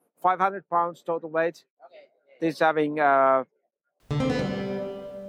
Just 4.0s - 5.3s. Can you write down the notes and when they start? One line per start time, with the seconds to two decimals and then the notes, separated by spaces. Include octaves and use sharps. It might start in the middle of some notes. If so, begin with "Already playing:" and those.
4.11 D3
4.20 C4
4.30 B3
4.39 G3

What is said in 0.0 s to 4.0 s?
500 pounds total weight. This is having a uh,